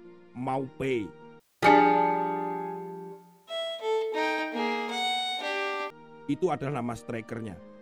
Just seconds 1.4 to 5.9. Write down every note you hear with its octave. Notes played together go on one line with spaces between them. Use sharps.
F3 G3 D4 G#4 G#5 C#7
E5
A4
D#4 G5
A#3 G#4
F#5
D4 G4